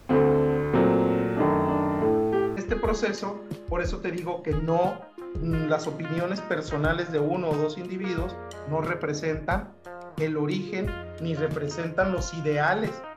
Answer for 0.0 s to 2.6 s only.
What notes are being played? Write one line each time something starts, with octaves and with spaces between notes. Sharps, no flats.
D2 D3 A3 C4
A#2 F#3 A3 C4
F#2 D#3 A3 D4
D4
A2 A3
G4